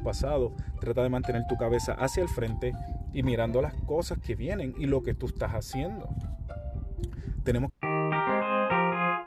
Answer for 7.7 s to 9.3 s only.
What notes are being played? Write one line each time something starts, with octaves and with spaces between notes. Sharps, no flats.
D#3 G4
G4 A#4
G#3 C4
G#4 C5
F3 G4 A#4
F4 G#4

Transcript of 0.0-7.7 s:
pasado. Trata de mantener tu cabeza hacia el frente y mirando las cosas que vienen y lo que tú estás haciendo. Tenemos